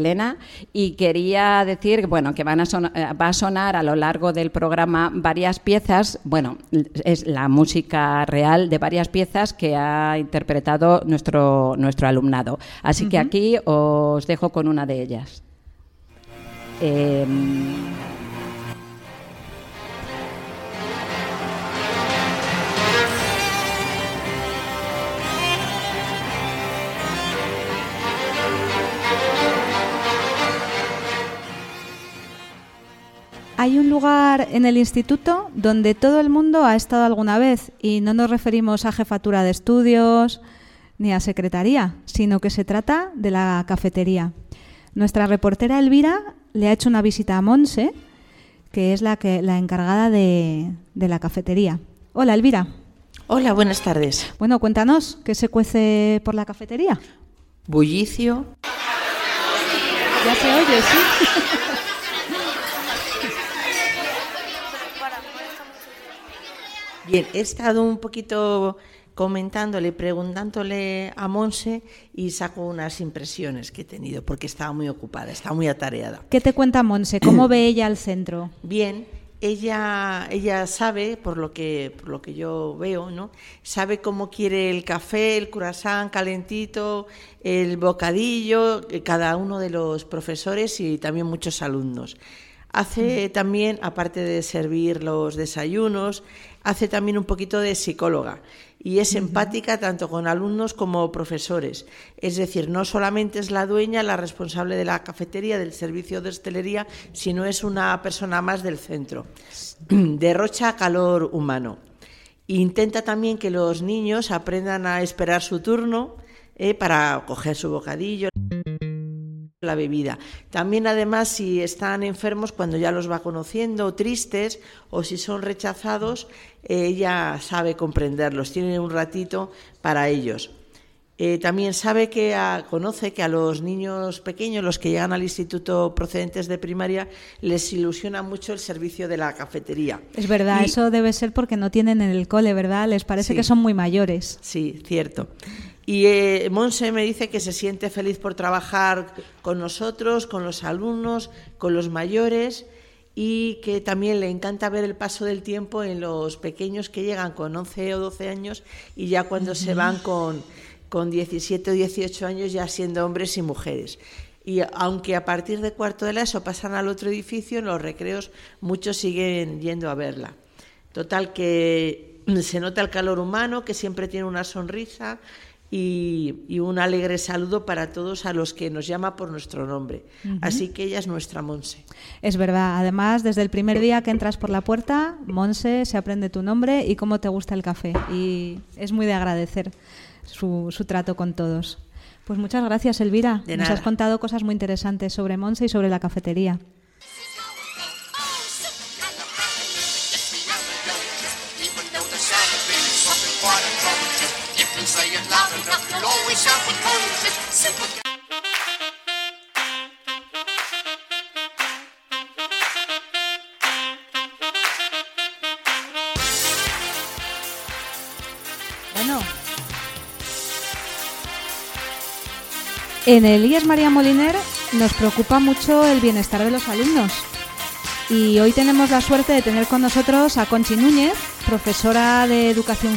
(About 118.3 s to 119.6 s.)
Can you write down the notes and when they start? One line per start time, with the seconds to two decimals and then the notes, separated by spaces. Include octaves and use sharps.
118.36 G2
118.51 F3
118.66 D#3
118.81 D#3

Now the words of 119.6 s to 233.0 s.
la bebida. También, además, si están enfermos, cuando ya los va conociendo, tristes, o si son rechazados, eh, ella sabe comprenderlos, tiene un ratito para ellos. Eh, también sabe que a- conoce que a los niños pequeños, los que llegan al instituto procedentes de primaria, les ilusiona mucho el servicio de la cafetería. Es verdad, Y- eso debe ser porque no tienen en el cole, ¿verdad? Les parece Sí. que son muy mayores. Sí, cierto. Y eh, Monse me dice que se siente feliz por trabajar con nosotros, con los alumnos, con los mayores y que también le encanta ver el paso del tiempo en los pequeños que llegan con 11 o 12 años y ya cuando se van con, con 17 o 18 años ya siendo hombres y mujeres. Y aunque a partir de cuarto de la ESO pasan al otro edificio, en los recreos muchos siguen yendo a verla. Total que se nota el calor humano, que siempre tiene una sonrisa y, y un alegre saludo para todos a los que nos llama por nuestro nombre. Así que ella es nuestra Monse. Es verdad, además, desde el primer día que entras por la puerta, Monse se aprende tu nombre y cómo te gusta el café. Y es muy de agradecer su, su trato con todos. Pues muchas gracias, Elvira. De Nos has contado cosas muy interesantes sobre Monse y sobre la cafetería. Bueno. En el IES María Moliner nos preocupa mucho el bienestar de los alumnos. Y hoy tenemos la suerte de tener con nosotros a Conchi Núñez, profesora de Educación